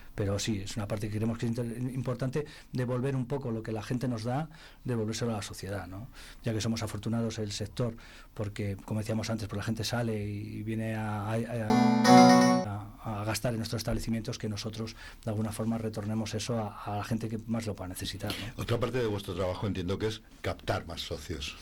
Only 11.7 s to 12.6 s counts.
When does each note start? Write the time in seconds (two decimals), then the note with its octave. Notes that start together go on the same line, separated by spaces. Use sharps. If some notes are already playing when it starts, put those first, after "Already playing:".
Already playing: B2 A3 D4
12.05 B2 F#3 B3 F#4
12.17 F4
12.29 F#4
12.41 F#4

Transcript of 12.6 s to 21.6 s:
a gastar en nuestros establecimientos que nosotros, de alguna forma, retornemos eso a, la gente que más lo pueda necesitar. Otra parte de vuestro trabajo entiendo que es captar más socios.